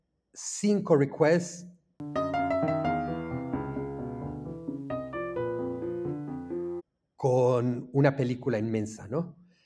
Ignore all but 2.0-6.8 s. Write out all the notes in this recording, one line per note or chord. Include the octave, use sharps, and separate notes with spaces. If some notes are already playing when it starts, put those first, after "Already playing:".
Already playing: D3
F#2 D#5
F5
F#2
E5
D#3
E5
E2 F5
E3
C3
C#2
C#2
B2
D2
E3
C#3
C2 D#5
F3 D5
A#2 B4
F2
F3
D3
F2
F3